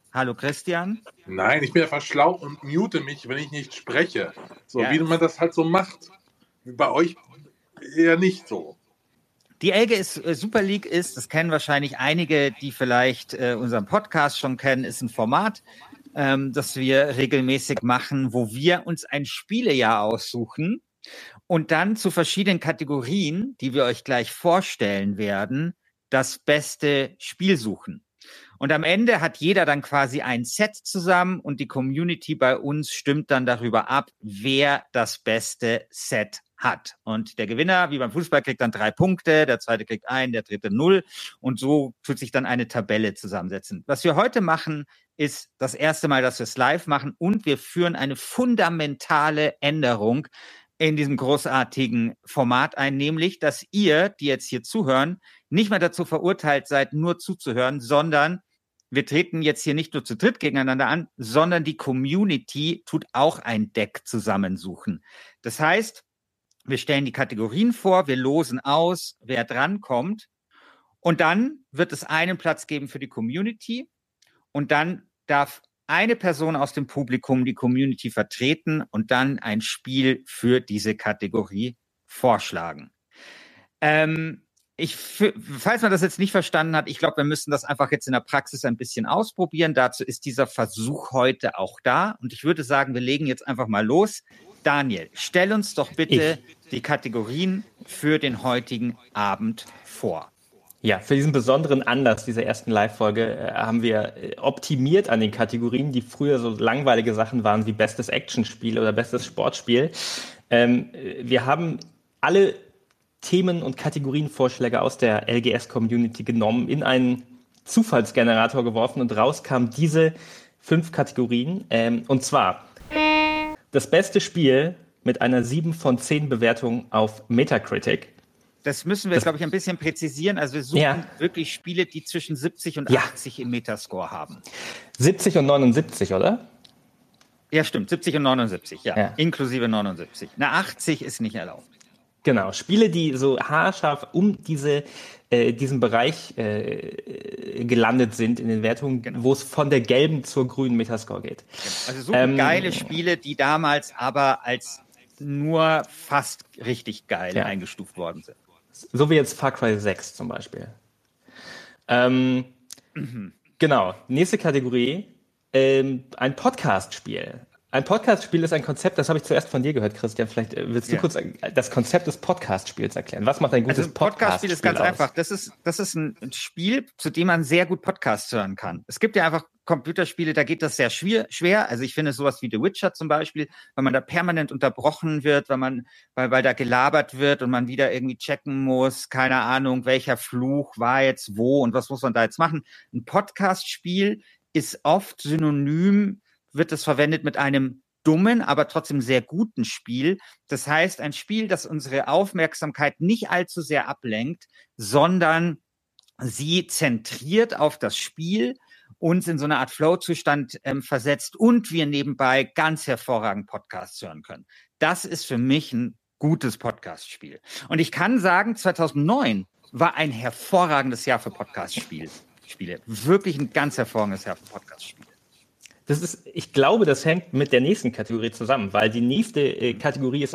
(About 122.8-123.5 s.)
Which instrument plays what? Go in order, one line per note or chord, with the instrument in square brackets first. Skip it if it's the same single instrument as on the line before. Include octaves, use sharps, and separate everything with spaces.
[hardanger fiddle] D#4